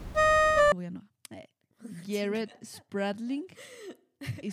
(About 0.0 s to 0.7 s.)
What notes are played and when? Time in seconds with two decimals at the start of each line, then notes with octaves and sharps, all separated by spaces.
0.16 D#5
0.57 D5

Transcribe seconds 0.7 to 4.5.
voy a Noah. Eh, Garrett Spradling y